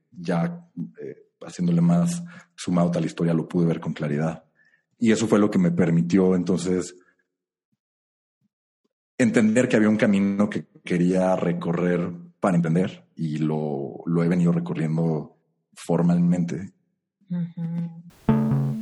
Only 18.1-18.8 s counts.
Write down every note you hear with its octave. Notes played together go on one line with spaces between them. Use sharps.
C#3 A3
C#3